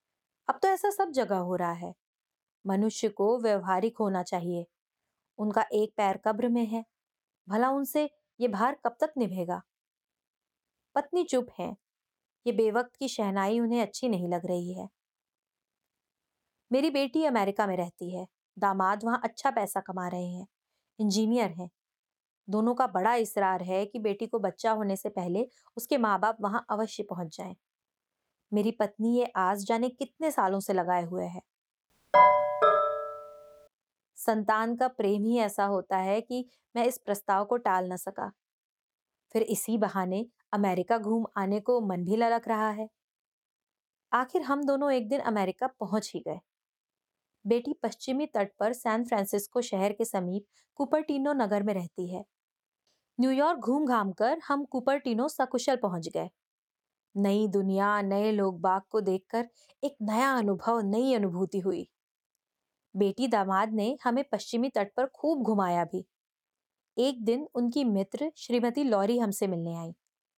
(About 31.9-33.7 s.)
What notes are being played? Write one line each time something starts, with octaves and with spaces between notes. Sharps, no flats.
D5 F#5 B5
A4 D5 D#5 E6